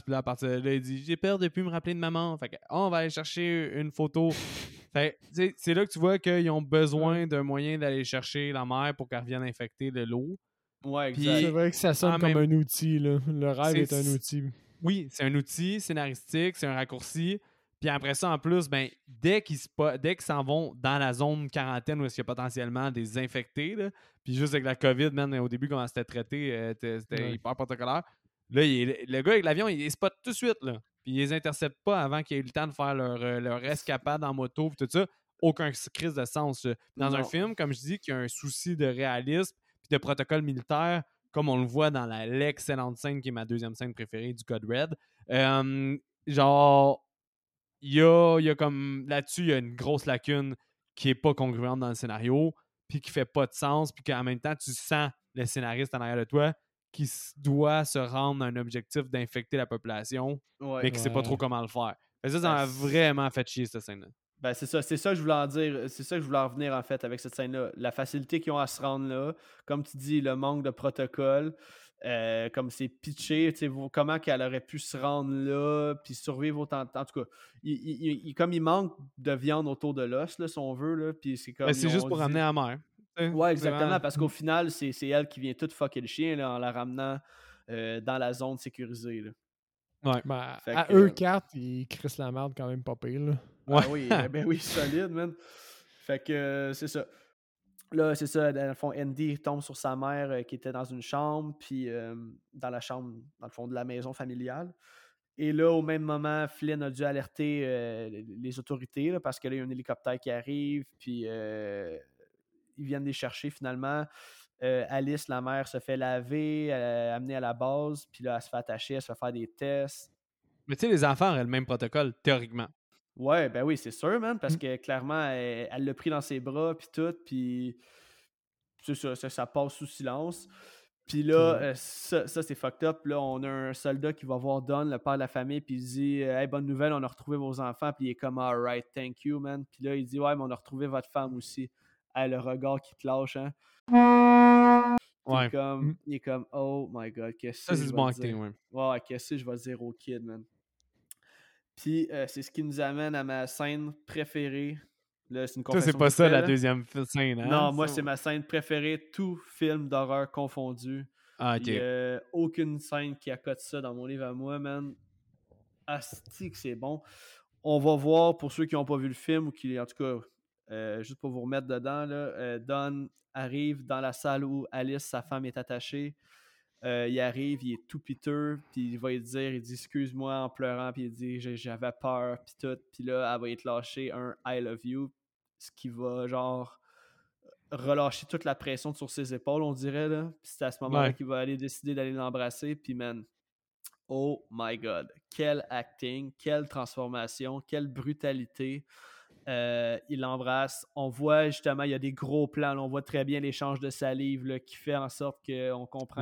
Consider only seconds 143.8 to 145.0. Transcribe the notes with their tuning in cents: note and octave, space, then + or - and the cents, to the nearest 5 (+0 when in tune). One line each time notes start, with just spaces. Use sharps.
B3 -35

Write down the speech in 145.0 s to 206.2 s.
Ouais. est comme, Mm. il est comme Oh my god, qu'est-ce Ça, que c'est je du ouais. Ouais, ouais, qu'est-ce que je vais dire au kid, man. Puis euh, c'est ce qui nous amène à ma scène préférée. Là, c'est une Toi, c'est pas ça la deuxième scène, hein? Non, moi, c'est ma scène préférée, tout film d'horreur confondu. Ah, ok. Aucune scène qui accote ça dans mon livre à moi, man. Asti que c'est bon. On va voir, pour ceux qui n'ont pas vu le film, ou qui, en tout cas, euh, juste pour vous remettre dedans, là, euh, Don arrive dans la salle où Alice, sa femme, est attachée. Euh, il arrive, il est tout piteux, puis il va lui dire, il dit excuse-moi en pleurant, puis il dit j'avais peur, puis tout. Puis là, elle va être lâcher un I love you, ce qui va genre relâcher toute la pression sur ses épaules, on dirait. Là. Puis c'est à ce moment-là Ouais. qu'il va aller décider d'aller l'embrasser, puis man, oh my god, quel acting, quelle transformation, quelle brutalité. Euh, il l'embrasse. On voit justement, il y a des gros plans. là, on voit très bien l'échange de salive là, qui fait en sorte qu'on comprend